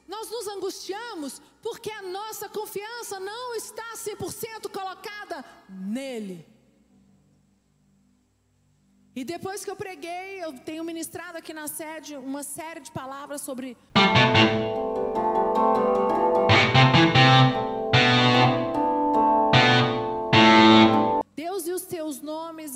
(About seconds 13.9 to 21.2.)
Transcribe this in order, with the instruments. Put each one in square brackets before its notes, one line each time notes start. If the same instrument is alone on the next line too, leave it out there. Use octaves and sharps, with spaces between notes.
[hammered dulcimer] F3 A3 [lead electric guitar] G3
[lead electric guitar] B2
[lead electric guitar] A2 [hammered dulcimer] G3 B3
[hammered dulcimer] A3 C4
G3 B3
F3 A3
G3 B3
A3 C4
G3 B3
G3
E3
F3
G3
[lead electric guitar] A2
B2
[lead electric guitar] C3 [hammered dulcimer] F3 A3
[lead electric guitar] E3
[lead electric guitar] C3 [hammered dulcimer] G3 B3
[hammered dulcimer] A3 C4
[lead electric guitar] B2 [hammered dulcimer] B3 D4
[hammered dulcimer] C4 E4
B3 D4
A3 C4
[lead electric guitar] B2 [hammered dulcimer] F3 A3
[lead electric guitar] A2 [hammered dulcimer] F3 A3
[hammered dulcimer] G3 B3
C4 E4
B3 D4